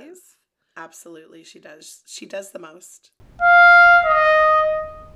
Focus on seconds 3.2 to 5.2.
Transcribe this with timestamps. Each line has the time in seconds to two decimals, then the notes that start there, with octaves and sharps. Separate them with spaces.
3.42 F5
4.05 D#5